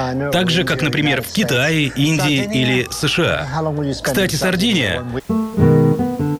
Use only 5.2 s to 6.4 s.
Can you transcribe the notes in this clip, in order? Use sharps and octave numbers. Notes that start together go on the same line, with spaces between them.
A3
B2 D#3 G#3
B3
D3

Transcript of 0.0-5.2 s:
Так же, как, например, в Китае, Индии или США. Кстати, Сардиния.